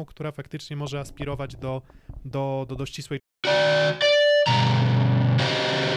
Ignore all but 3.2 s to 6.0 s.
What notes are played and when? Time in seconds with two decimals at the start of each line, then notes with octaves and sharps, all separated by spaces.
3.45 F#4 D5
4.02 D5
4.47 G2 B2 A#5
5.39 F#4 G4 C5 D#5 F5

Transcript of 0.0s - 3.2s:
która faktycznie może aspirować do, do, do, do ścisłej